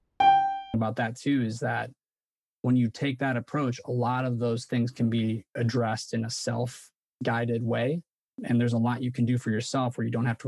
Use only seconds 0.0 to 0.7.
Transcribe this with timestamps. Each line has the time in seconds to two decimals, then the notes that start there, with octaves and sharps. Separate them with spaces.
0.20 G5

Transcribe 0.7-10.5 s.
about that too is that when you take that approach, a lot of those things can be addressed in a self guided way. And there's a lot you can do for yourself where you don't have to